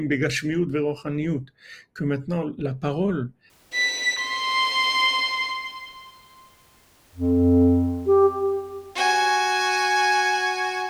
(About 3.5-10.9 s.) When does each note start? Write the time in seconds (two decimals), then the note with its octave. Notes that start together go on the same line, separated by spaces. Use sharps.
3.75 B6
4.24 C6
7.13 F2
8.06 G4
8.95 F#4 G#5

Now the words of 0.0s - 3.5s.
Que maintenant, la parole,